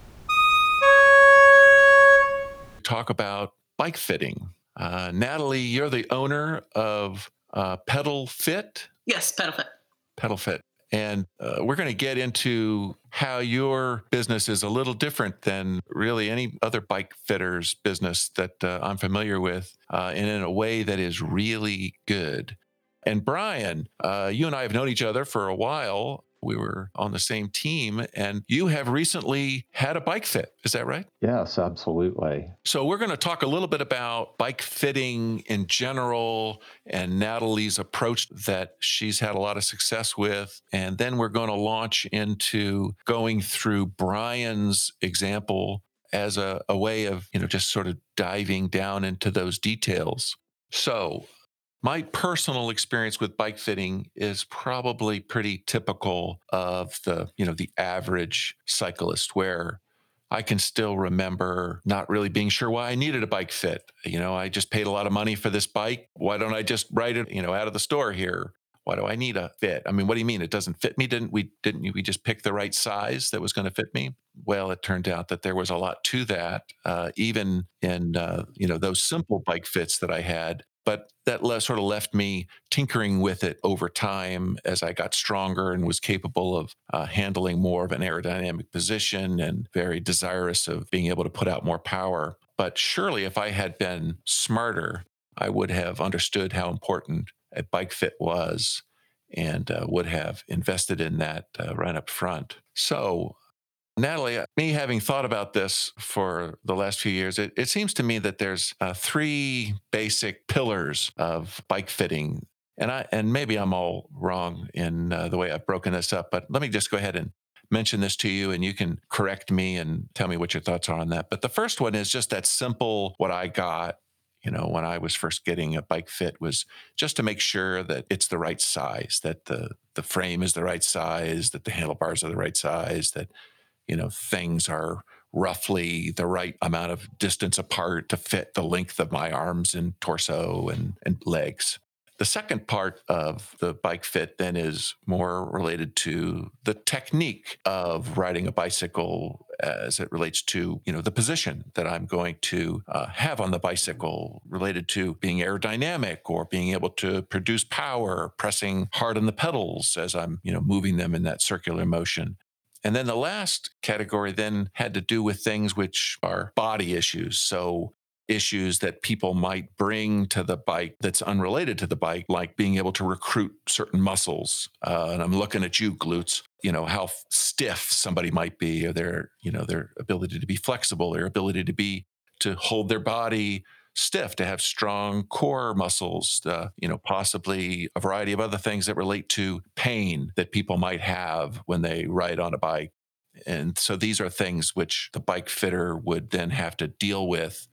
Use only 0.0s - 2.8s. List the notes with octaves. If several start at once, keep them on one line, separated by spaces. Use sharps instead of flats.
D#6
C#5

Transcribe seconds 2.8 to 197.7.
talk about bike fitting. Uh, Natalie, you're the owner of uh, PedalFit. Yes, PedalFit. Pedal Fit. And uh, we're going to get into how your business is a little different than really any other bike fitter's business that uh, I'm familiar with, uh, and in a way that is really good. And Brian, uh, you and I have known each other for a while we were on the same team. And you have recently had a bike fit. Is that right? Yes, absolutely. So we're going to talk a little bit about bike fitting in general and Natalie's approach that she's had a lot of success with. And then we're going to launch into going through Brian's example as a, a way of, you know, just sort of diving down into those details. So my personal experience with bike fitting is probably pretty typical of the, you know, the average cyclist where I can still remember not really being sure why I needed a bike fit. You know, I just paid a lot of money for this bike. Why don't I just ride it, you know, out of the store here? Why do I need a fit? I mean, what do you mean it doesn't fit me? Didn't we didn't we just pick the right size that was going to fit me? Well, it turned out that there was a lot to that. Uh, even in uh, you know those simple bike fits that I had, but that le- sort of left me tinkering with it over time as I got stronger and was capable of uh, handling more of an aerodynamic position and very desirous of being able to put out more power. But surely, if I had been smarter, I would have understood how important a bike fit was and uh, would have invested in that uh, right up front. So Natalie, uh, me having thought about this for the last few years, it, it seems to me that there's uh, three basic pillars of bike fitting. And I and maybe I'm all wrong in uh, the way I've broken this up, but let me just go ahead and mention this to you and you can correct me and tell me what your thoughts are on that. But the first one is just that simple what I got you know when i was first getting a bike fit was just to make sure that it's the right size that the the frame is the right size that the handlebars are the right size that you know, things are roughly the right amount of distance apart to fit the length of my arms and torso and, and legs. The second part of the bike fit then is more related to the technique of riding a bicycle as it relates to you know the position that I'm going to uh, have on the bicycle related to being aerodynamic or being able to produce power pressing hard on the pedals as I'm you know moving them in that circular motion and then the last category then had to do with things which are body issues. So issues that people might bring to the bike that's unrelated to the bike, like being able to recruit certain muscles. Uh, and I'm looking at you, glutes. You know how stiff somebody might be, or their you know their ability to be flexible, their ability to be to hold their body stiff, to have strong core muscles, uh, you know, possibly a variety of other things that relate to pain that people might have when they ride on a bike. And so these are things which the bike fitter would then have to deal with